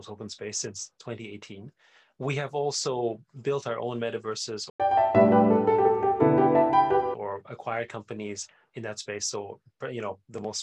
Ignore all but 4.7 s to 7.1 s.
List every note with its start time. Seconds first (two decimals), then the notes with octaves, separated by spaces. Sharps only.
4.80 D5 G5
4.91 G5
4.97 E5 A5
5.14 A2 G3 D4 B4 E5
5.32 G4 B4
5.50 A4
5.67 A4
5.78 G4
5.85 A4
6.03 G4
6.20 D3 B3 E4 A4
6.38 G4 B4
6.55 E5 A5
6.73 G5 B5
6.90 G4 B4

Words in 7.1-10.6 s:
or acquired companies in that space. So, you know, the most